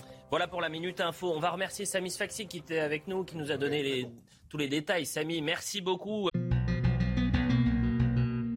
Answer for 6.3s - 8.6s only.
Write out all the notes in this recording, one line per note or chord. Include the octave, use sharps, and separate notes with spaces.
B2 F3
B1
B2 F3
B1 F3
B1 F3
B1 B3
B1 B3
B2 A#3
B1
B2
B1
B2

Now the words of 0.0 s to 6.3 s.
Voilà pour la minute info. On va remercier Samy Sfaxi qui était avec nous, qui nous a donné les, tous les détails. Samy, merci beaucoup.